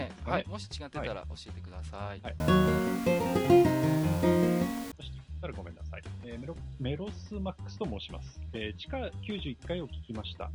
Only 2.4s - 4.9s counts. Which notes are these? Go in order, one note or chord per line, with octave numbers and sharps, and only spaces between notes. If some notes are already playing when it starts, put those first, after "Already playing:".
Already playing: D#2
F#3 C#5
A#3
C#4
F3 C5
A#4
C4
G#4
C#3
F4
C3 D#4
D#3
F2
F3 D#4
A#3
C#4